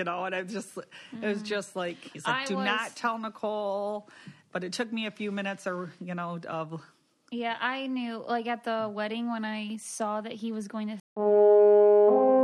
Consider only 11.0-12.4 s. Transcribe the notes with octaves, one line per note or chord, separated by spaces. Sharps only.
G#3
C4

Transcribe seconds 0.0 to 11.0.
know, and I just, it was just like, he's like, Mm. I do was- not tell Nicole. But it took me a few minutes, or you know, of Yeah, I knew like at the wedding when I saw that he was going to